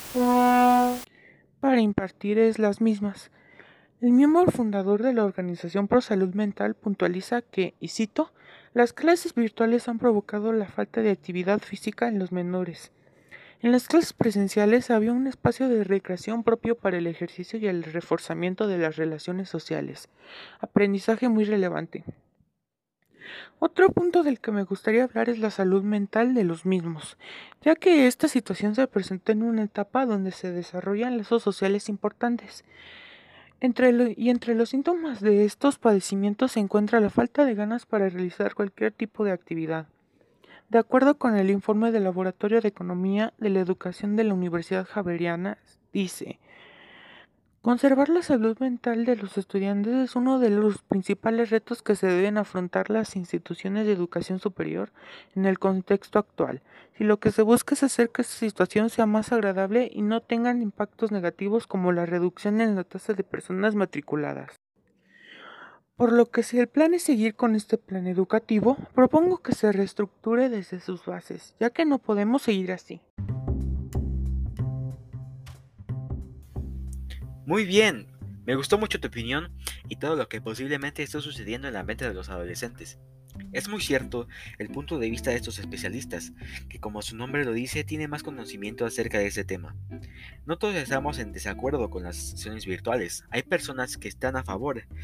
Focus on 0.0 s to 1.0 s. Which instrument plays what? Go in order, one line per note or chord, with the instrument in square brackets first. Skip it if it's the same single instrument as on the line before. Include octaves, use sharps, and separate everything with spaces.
[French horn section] B3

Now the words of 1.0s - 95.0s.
para impartir es las mismas. El miembro fundador de la Organización Pro Salud Mental puntualiza que, y cito, las clases virtuales han provocado la falta de actividad física en los menores. En las clases presenciales había un espacio de recreación propio para el ejercicio y el reforzamiento de las relaciones sociales, aprendizaje muy relevante. Otro punto del que me gustaría hablar es la salud mental de los mismos, ya que esta situación se presentó en una etapa donde se desarrollan lazos sociales importantes y entre los síntomas de estos padecimientos se encuentra la falta de ganas para realizar cualquier tipo de actividad. De acuerdo con el informe del Laboratorio de Economía de la Educación de la Universidad Javeriana, dice, Conservar la salud mental de los estudiantes es uno de los principales retos que se deben afrontar las instituciones de educación superior en el contexto actual, si lo que se busca es hacer que esta situación sea más agradable y no tengan impactos negativos como la reducción en la tasa de personas matriculadas. Por lo que si el plan es seguir con este plan educativo, propongo que se reestructure desde sus bases, ya que no podemos seguir así. Muy bien, me gustó mucho tu opinión y todo lo que posiblemente esté sucediendo en la mente de los adolescentes. Es muy cierto el punto de vista de estos especialistas, que como su nombre lo dice, tiene más conocimiento acerca de este tema. No todos estamos en desacuerdo con las sesiones virtuales, hay personas que están a favor.